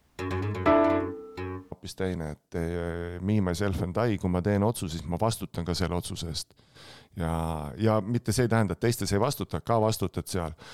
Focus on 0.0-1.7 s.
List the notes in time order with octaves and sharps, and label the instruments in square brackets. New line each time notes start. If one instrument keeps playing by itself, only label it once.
[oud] F#2
F#2
G#2
F#2
[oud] F2 [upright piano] D4 E4
[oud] F2
F#2
F#2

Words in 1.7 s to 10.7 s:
hoopis teine, et me, myself and I, kui ma teen otsuse, siis ma vastutan ka selle otsuse eest. Ja, ja mitte see ei tähenda, et teistes ei vastuta, ka vastutad seal,